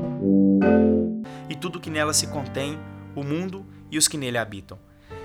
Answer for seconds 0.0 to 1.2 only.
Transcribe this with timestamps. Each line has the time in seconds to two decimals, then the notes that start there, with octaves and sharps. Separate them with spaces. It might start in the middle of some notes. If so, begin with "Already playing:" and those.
Already playing: D3 F3 B3 F4
0.20 G2
0.61 F2 A3 C4 G4 D5